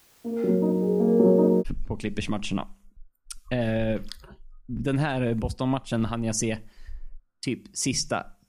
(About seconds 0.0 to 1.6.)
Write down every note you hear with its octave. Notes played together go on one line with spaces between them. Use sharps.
A#3
F#3
D#4
G#4
A#3
F#3
D#4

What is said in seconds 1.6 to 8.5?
på Clippers-matcherna. Eh, den här Boston-matchen hann jag se typ sista